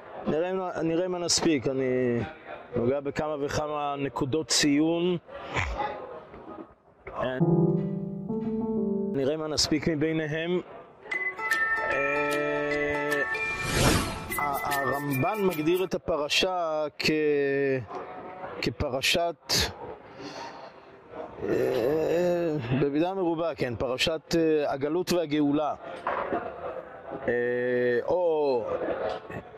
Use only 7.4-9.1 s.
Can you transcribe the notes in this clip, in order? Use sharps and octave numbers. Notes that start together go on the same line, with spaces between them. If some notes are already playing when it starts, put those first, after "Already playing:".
Already playing: D3 E3 F3
G3
A3
A3
A3
G3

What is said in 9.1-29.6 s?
נראה מה נספיק מביניהם. הרמב"ן מגדיר את הפרשה כ... כפרשת, אה, במידה מרובה, כן, פרשת אה, הגלות והגאולה. אה, או...